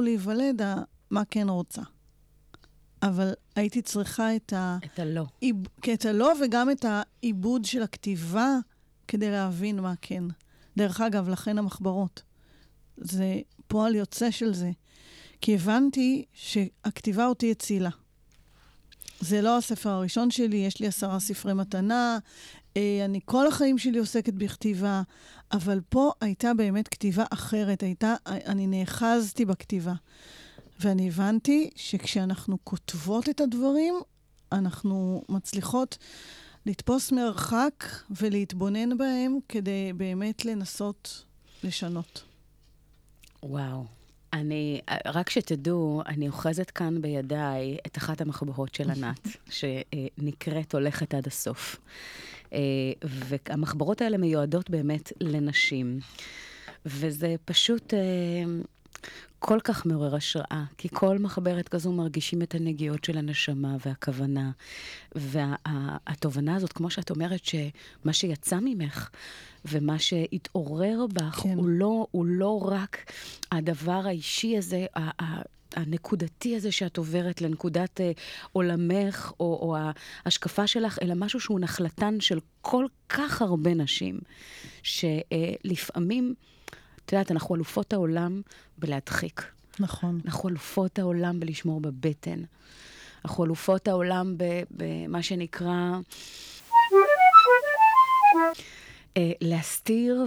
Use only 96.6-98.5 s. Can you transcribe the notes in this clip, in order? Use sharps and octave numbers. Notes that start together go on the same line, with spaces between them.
A#5
G4
D5
F#5
E6
B4
D5
A5
C6
G#5
E4